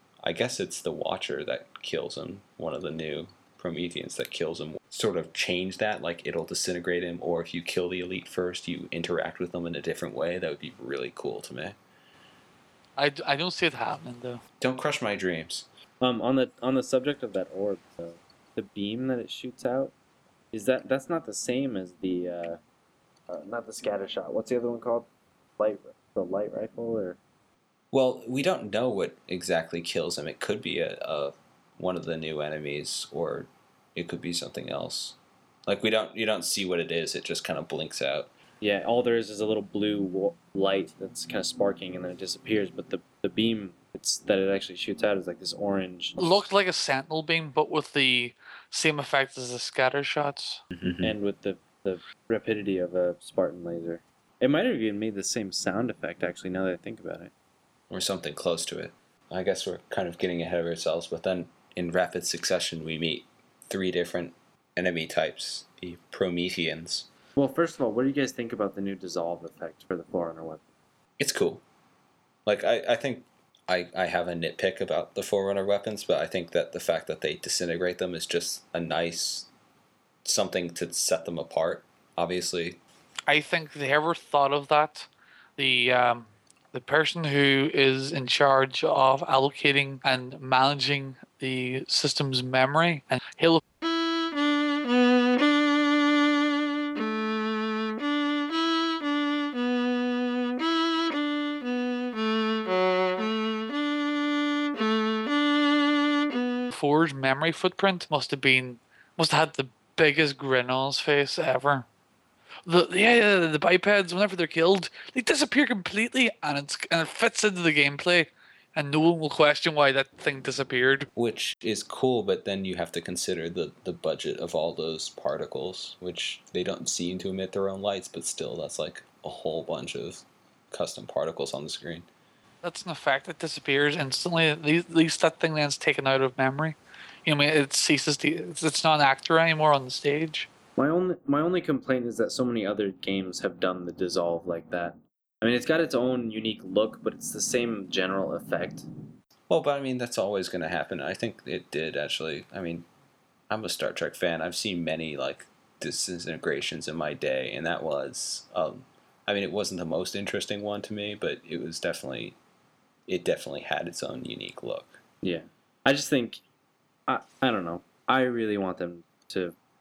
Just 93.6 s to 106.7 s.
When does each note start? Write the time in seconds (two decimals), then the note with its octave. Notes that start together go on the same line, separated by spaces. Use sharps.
93.82 E4
94.35 D4
94.87 B3
95.39 D4
96.96 A3
98.00 D4
98.52 E4
99.03 D4
99.55 B3
100.60 E4
101.13 D4
101.64 B3
102.16 A3
102.68 F#3
103.20 A3
103.72 D4
104.77 A3
105.29 D4
106.33 B3